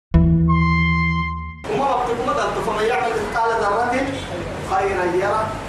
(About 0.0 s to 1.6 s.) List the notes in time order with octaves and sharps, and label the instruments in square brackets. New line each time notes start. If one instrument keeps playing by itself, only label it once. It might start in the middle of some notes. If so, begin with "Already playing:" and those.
[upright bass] D#2 [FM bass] E3
[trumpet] C6